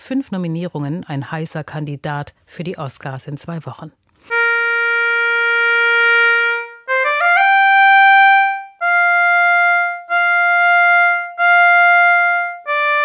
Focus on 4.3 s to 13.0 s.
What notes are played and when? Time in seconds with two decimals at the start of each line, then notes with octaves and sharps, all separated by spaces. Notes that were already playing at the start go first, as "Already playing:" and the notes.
4.32 A#4
6.88 C5
7.05 D5
7.21 F5
7.37 G5
8.82 F5
10.10 F5
11.39 F5
12.68 D5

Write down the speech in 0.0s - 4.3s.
fünf Nominierungen ein heißer Kandidat für die Oscars in zwei Wochen.